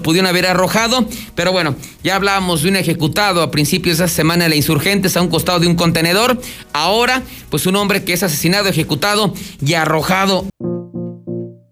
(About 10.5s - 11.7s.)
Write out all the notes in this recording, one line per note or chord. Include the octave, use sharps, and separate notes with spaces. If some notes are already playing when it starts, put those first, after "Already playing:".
A#2 F3
A#2 F3
A#2 F3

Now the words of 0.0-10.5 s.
pudieron haber arrojado, pero bueno, ya hablábamos de un ejecutado a principios de esa semana de la Insurgentes a un costado de un contenedor. Ahora, pues un hombre que es asesinado, ejecutado y arrojado